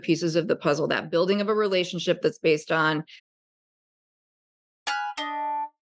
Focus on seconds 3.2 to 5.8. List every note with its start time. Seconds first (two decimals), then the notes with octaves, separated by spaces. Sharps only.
4.87 G#5 B5 F6 F#6
5.17 D4 D#5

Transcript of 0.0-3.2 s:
pieces of the puzzle that building of a relationship that's based on